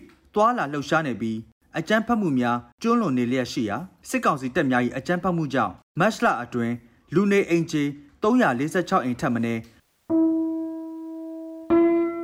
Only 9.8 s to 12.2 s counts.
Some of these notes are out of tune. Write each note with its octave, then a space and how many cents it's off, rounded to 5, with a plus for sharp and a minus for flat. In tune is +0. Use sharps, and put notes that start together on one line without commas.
E4 -30
E4 +40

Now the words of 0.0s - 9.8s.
တွာလာလှုပ်ရှားနေပြီးအကြမ်းဖက်မှုများကျွလွန်နေလျက်ရှိရာစစ်ကောင်စီတပ်များ၏အကြမ်းဖက်မှုကြောင့်မတ်လအတွင်းလူနေအိမ်ခြေ 346အိမ်ထပ်မင်း